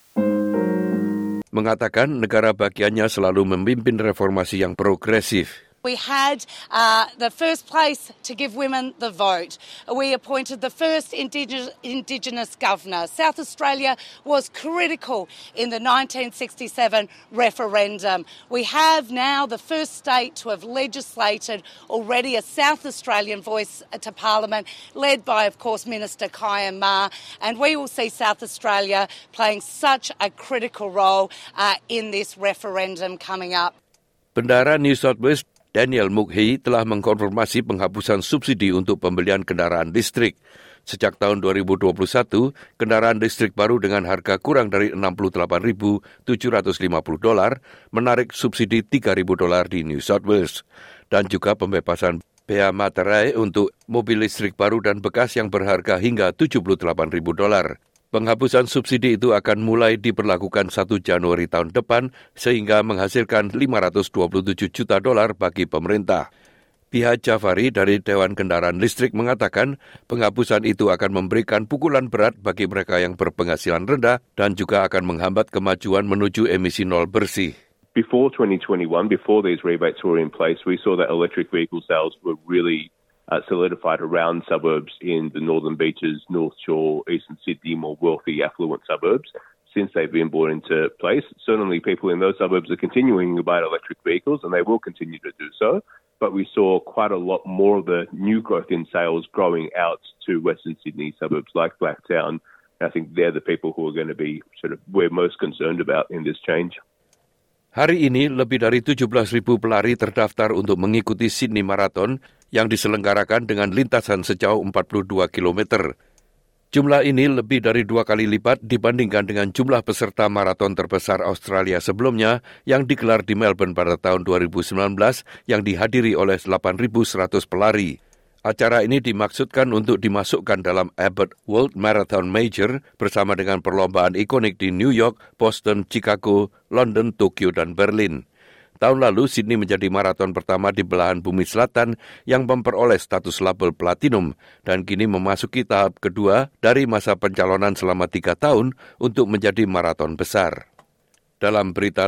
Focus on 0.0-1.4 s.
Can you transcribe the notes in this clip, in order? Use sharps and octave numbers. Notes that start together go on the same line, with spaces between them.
G#2 C5
F#3 A#4
G#2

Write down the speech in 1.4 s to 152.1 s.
mengatakan negara bagiannya selalu memimpin reformasi yang progresif. We had uh, the first place to give women the vote. We appointed the first Indigenous, Indigenous governor. South Australia was critical in the 1967 referendum. We have now the first state to have legislated already a South Australian voice to Parliament, led by, of course, Minister Kyan Ma. And we will see South Australia playing such a critical role uh, in this referendum coming up. Bendara New South Wales Daniel Mukhi telah mengkonfirmasi penghapusan subsidi untuk pembelian kendaraan listrik. Sejak tahun 2021, kendaraan listrik baru dengan harga kurang dari 68.750 dolar menarik subsidi 3.000 dolar di New South Wales. Dan juga pembebasan bea materai untuk mobil listrik baru dan bekas yang berharga hingga 78.000 dolar. Penghapusan subsidi itu akan mulai diberlakukan 1 Januari tahun depan sehingga menghasilkan 527 juta dolar bagi pemerintah. Pihak Jafari dari Dewan Kendaraan Listrik mengatakan penghapusan itu akan memberikan pukulan berat bagi mereka yang berpenghasilan rendah dan juga akan menghambat kemajuan menuju emisi nol bersih. Before 2021, before these rebates were in place, we saw that electric vehicle sales were really uh, solidified around suburbs in the northern beaches, North Shore, Eastern Sydney, more wealthy, affluent suburbs. Since they've been brought into place, certainly people in those suburbs are continuing to buy electric vehicles and they will continue to do so. But we saw quite a lot more of the new growth in sales growing out to Western Sydney suburbs like Blacktown. I think they're the people who are going to be sort of we're most concerned about in this change. Hari ini lebih dari 17.000 pelari terdaftar untuk mengikuti Sydney Marathon yang diselenggarakan dengan lintasan sejauh 42 km. Jumlah ini lebih dari dua kali lipat dibandingkan dengan jumlah peserta maraton terbesar Australia sebelumnya yang digelar di Melbourne pada tahun 2019 yang dihadiri oleh 8.100 pelari. Acara ini dimaksudkan untuk dimasukkan dalam Abbott World Marathon Major bersama dengan perlombaan ikonik di New York, Boston, Chicago, London, Tokyo, dan Berlin. Tahun lalu, Sydney menjadi maraton pertama di belahan bumi selatan yang memperoleh status label platinum dan kini memasuki tahap kedua dari masa pencalonan selama tiga tahun untuk menjadi maraton besar. Dalam berita